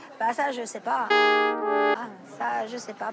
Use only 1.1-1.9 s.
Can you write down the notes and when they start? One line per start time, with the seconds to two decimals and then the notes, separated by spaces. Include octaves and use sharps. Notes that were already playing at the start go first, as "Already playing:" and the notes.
Already playing: A#3 D#4 G4 G#4
1.60 A3 D4 G4 G#4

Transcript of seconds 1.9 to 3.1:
hein. Ça, je sais pas.